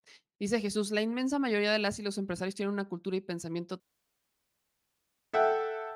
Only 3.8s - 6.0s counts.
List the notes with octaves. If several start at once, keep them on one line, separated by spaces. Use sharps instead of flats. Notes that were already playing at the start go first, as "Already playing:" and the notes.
A4 E5 F#5 G5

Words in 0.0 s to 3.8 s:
Dice Jesús, la inmensa mayoría de las y los empresarios tienen una cultura y pensamiento